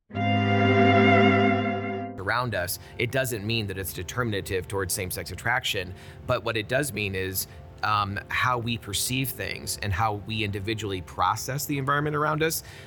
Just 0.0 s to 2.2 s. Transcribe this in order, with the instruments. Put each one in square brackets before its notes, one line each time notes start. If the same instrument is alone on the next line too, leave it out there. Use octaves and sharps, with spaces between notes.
[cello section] G#2 B3 C4 G4 F5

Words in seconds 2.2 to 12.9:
around us, it doesn't mean that it's determinative towards same-sex attraction. But what it does mean is um, how we perceive things and how we individually process the environment around us